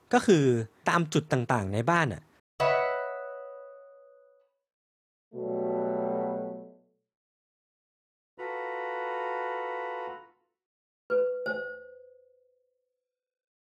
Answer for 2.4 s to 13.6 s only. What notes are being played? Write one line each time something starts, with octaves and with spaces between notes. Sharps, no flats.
B4 C#5 D#5 E5 F#5
B2 F#3 G3 A3
F4 F#4 A4 B4 A#5 B5
B4
C5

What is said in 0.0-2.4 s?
ก็คือตามจุดต่างๆในบ้านอะ